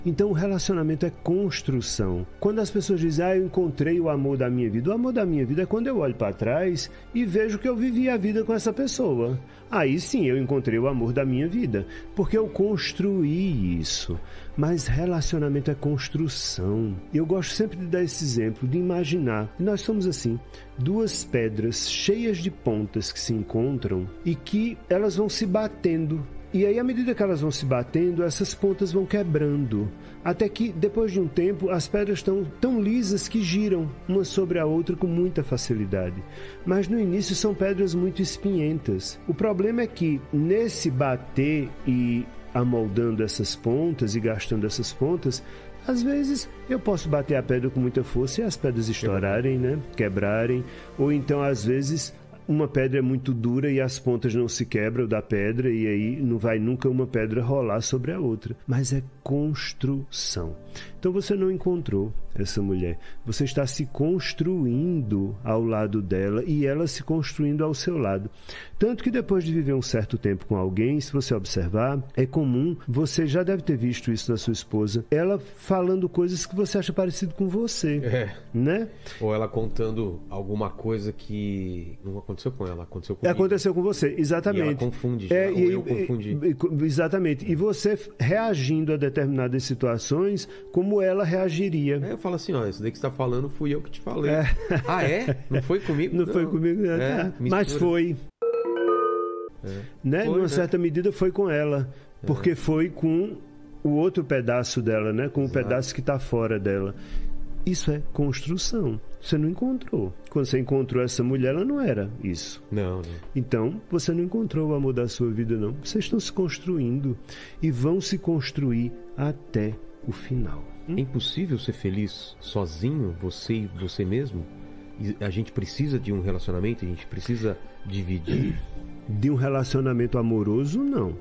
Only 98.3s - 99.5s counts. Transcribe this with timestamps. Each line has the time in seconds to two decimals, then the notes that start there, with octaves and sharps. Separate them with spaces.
98.42 A#4
98.53 A#4
98.65 F4
98.76 C#5
98.88 A4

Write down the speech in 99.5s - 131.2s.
É. Né? Foi, Numa né? certa medida foi com ela. Porque foi com o outro pedaço dela, né? Com o pedaço que está fora dela. Isso é construção. Você não encontrou. Quando você encontrou essa mulher, ela não era isso. Não, não. Então, você não encontrou o amor da sua vida, não. Vocês estão se construindo e vão se construir até o final. É impossível ser feliz sozinho, você e você mesmo? A gente precisa de um relacionamento, a gente precisa dividir. De um relacionamento amoroso, não.